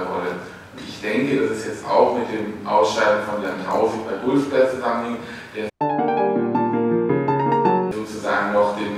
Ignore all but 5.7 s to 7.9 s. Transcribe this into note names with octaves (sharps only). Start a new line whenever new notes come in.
D3 A5
G#5
A#3 F#5
G5
G3 G#5
A#2
A#2 A5
A#3
F3
C#3
C#3 A5
A#5
A#3
A#5
F#3 A5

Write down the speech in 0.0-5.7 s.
Rolle. Und ich denke, dass es jetzt auch mit dem Ausscheiden von Jan Tausig bei Wolfsberg zusammenhing, der